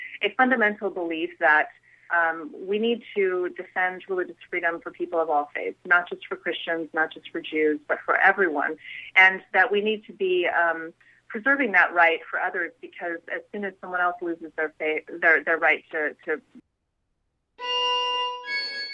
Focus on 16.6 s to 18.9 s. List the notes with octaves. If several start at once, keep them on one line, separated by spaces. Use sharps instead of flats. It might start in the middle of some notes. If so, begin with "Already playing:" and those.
B4 F7
G#6 C#7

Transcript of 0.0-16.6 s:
a fundamental belief that um, we need to defend religious freedom for people of all faiths, not just for Christians, not just for Jews, but for everyone, and that we need to be um, preserving that right for others because as soon as someone else loses their faith, their their right to to